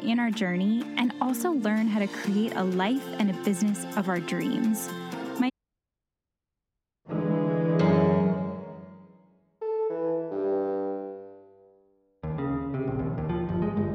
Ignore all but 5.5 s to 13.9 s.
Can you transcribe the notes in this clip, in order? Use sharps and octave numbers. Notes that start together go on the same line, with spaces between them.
D3 E3 G#3
F#2
A4
E3
G2
D#2
C#3
C3
A#1
D#2
D#2
F3
G1
G#3
G1